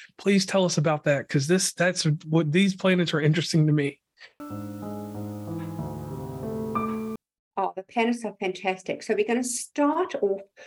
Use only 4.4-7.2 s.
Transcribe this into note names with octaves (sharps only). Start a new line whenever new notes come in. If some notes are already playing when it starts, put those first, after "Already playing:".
Already playing: D4 E6
G#2
G#3
G#2
E3
D2
C3
A3
A3 D6